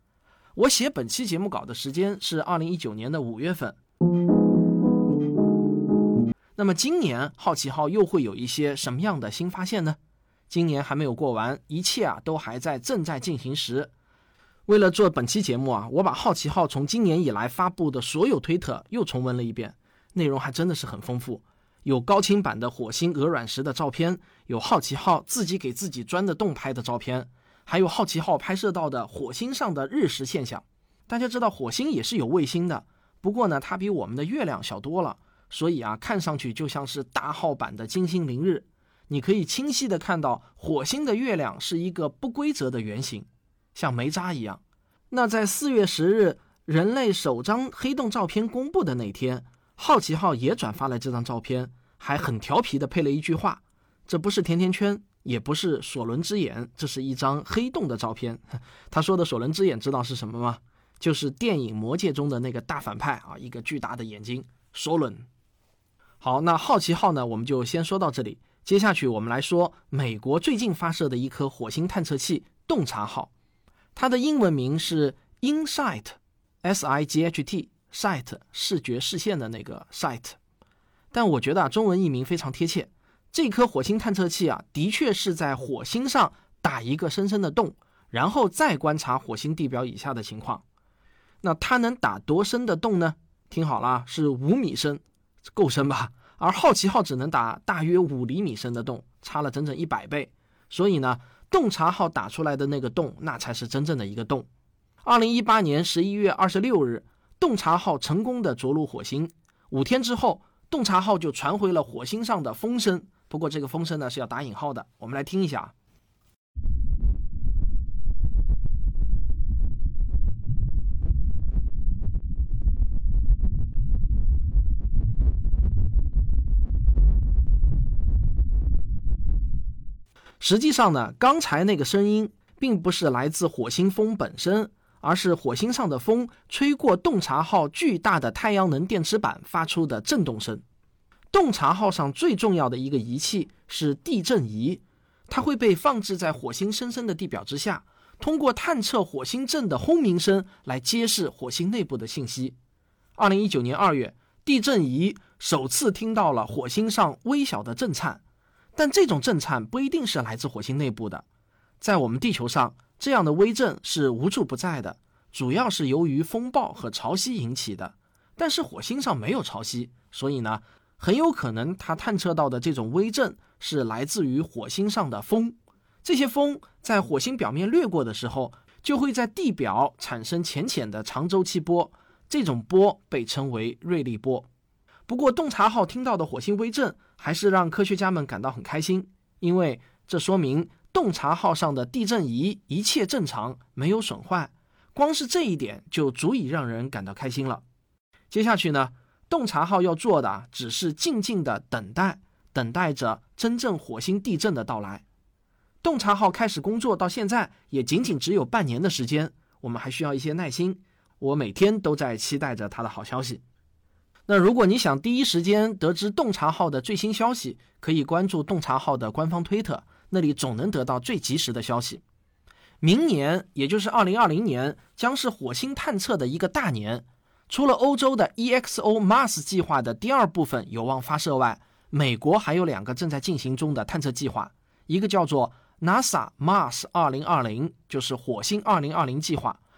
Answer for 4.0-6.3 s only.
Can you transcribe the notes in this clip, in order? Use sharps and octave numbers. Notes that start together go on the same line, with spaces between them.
F3
G#3 B3 D#4
F3
G#3 B3 D#4
D3
G#3 D#4 F#4
D3
G#3 D#4 F#4
A#2